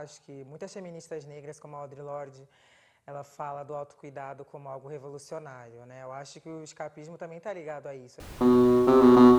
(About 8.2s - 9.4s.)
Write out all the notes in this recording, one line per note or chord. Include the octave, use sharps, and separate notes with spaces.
B2
C3
B2
B2